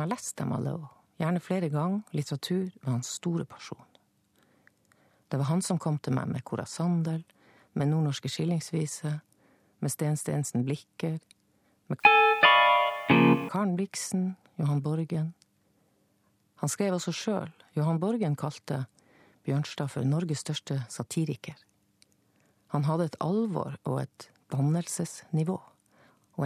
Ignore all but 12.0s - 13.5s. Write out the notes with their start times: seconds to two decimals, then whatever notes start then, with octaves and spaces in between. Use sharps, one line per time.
12.05 A4 G#5
12.43 D5 D#5 F5 B5 C#6
13.10 C#3 F3 A#3